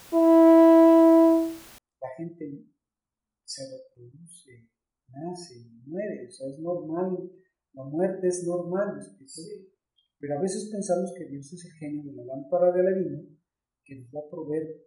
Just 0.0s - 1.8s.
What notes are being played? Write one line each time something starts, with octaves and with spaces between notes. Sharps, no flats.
E4